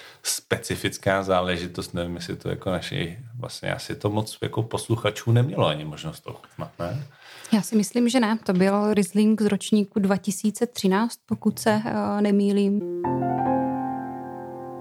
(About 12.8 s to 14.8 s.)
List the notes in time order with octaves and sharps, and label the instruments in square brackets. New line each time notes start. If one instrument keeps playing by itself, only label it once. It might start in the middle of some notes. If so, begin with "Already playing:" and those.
Already playing: [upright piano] F3
C3 A5
F5
F#5
G5
C4 G#5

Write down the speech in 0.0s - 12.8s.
specifická záležitost. Nevím, jestli to jako naši, vlastně asi to moc jako posluchačů nemělo ani možnost ochutnat, ne? Já si myslím, že ne. To byl Riesling z ročníku 2013, pokud se uh, nemýlím.